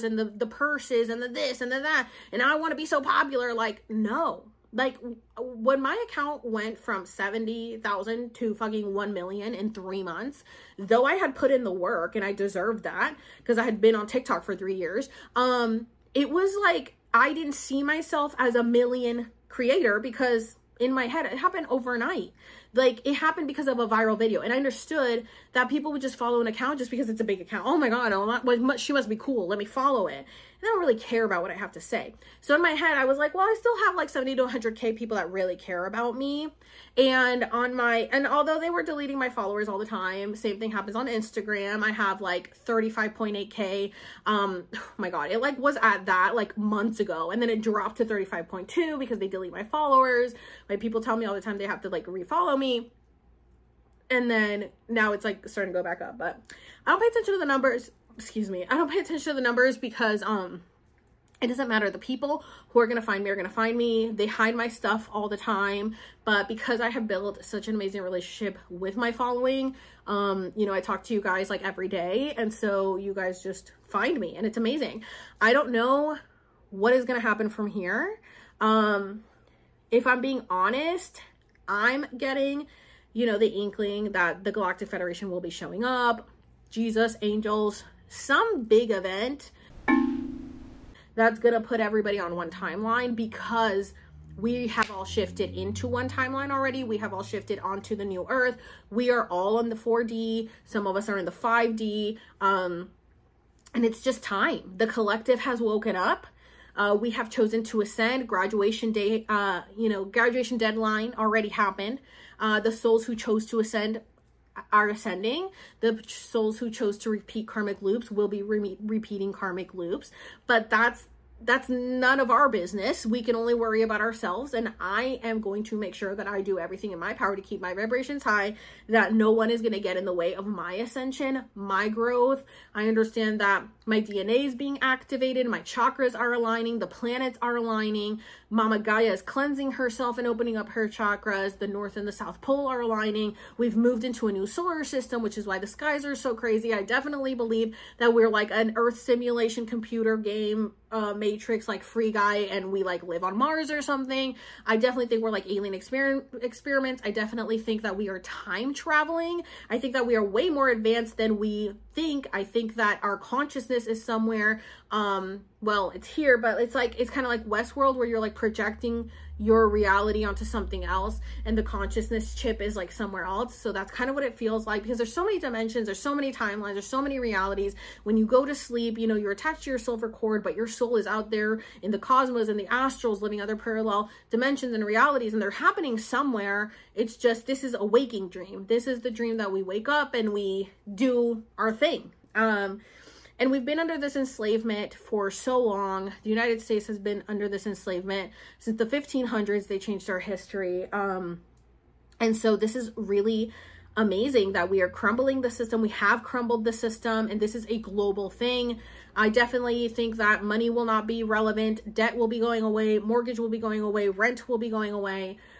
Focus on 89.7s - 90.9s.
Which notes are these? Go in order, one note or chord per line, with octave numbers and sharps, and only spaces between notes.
B3 C#4 D#4 E4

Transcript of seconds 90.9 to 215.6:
that's going to put everybody on one timeline because we have all shifted into one timeline already. We have all shifted onto the new earth. We are all in the 4D. Some of us are in the 5D. Um, and it's just time. The collective has woken up. Uh, we have chosen to ascend. Graduation day, uh, you know, graduation deadline already happened. Uh, the souls who chose to ascend are ascending. The souls who chose to repeat karmic loops will be re- repeating karmic loops, but that's that's none of our business. We can only worry about ourselves. And I am going to make sure that I do everything in my power to keep my vibrations high, that no one is going to get in the way of my ascension, my growth. I understand that my DNA is being activated, my chakras are aligning, the planets are aligning. Mama Gaia is cleansing herself and opening up her chakras. The North and the South Pole are aligning. We've moved into a new solar system, which is why the skies are so crazy. I definitely believe that we're like an Earth simulation computer game uh, Matrix like free guy and we like live on Mars or something. I definitely think we're like alien exper- experiments. I definitely think that we are time traveling. I think that we are way more advanced than we think. I think that our consciousness is somewhere um well, it's here, but it's like it's kind of like Westworld where you're like projecting your reality onto something else and the consciousness chip is like somewhere else. So that's kind of what it feels like because there's so many dimensions, there's so many timelines, there's so many realities. When you go to sleep, you know, you're attached to your silver cord, but your soul is out there in the cosmos and the astrals living other parallel dimensions and realities and they're happening somewhere. It's just this is a waking dream. This is the dream that we wake up and we do our thing. Um and we've been under this enslavement for so long. The United States has been under this enslavement since the 1500s. They changed our history. Um, and so this is really amazing that we are crumbling the system. We have crumbled the system, and this is a global thing. I definitely think that money will not be relevant, debt will be going away, mortgage will be going away, rent will be going away.